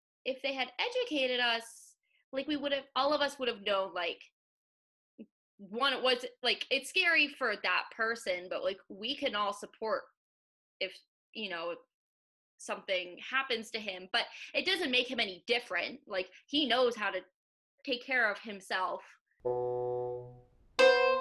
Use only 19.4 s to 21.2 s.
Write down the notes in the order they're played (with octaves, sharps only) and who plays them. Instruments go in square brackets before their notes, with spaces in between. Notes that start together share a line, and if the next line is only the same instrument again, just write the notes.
[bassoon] B2
[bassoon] B3 [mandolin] C5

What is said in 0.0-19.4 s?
if they had educated us, like we would have all of us would have known like one was like it's scary for that person but like we can all support if you know something happens to him but it doesn't make him any different. Like he knows how to take care of himself